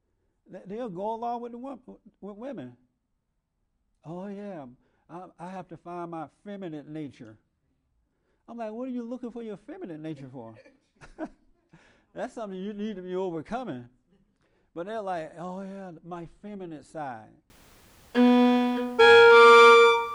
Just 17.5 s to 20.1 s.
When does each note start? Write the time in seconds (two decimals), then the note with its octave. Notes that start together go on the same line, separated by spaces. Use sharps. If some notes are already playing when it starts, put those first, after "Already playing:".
18.15 B3
18.99 A#4 G#5
19.32 D6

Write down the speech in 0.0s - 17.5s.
They'll go along with the with women. Oh yeah, I, I have to find my feminine nature. I'm like, what are you looking for your feminine nature for? That's something you need to be overcoming. But they're like, oh yeah, my feminine side,